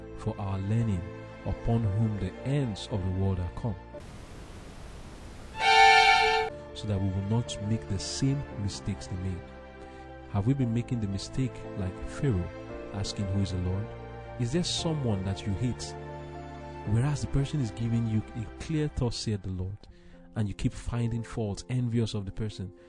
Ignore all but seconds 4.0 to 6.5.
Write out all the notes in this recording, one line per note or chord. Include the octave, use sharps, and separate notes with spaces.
A4 F#5 G5 A5 F6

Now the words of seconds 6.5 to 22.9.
so that we will not make the same mistakes they made. Have we been making the mistake like Pharaoh, asking who is the Lord? Is there someone that you hate? Whereas the person is giving you a clear thought, said the Lord, and you keep finding faults, envious of the person,